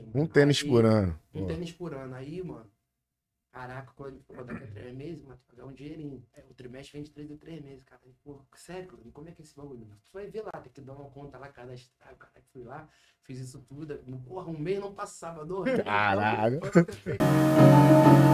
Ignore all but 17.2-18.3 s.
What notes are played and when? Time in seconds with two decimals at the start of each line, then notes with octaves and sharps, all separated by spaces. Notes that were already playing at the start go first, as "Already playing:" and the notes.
Already playing: D#2 C#3 F#3 D#4
17.56 D#2 C#3 F#3 D#4
17.72 D4
17.89 D#4
18.03 D#2 C#3 F#3 D4 E4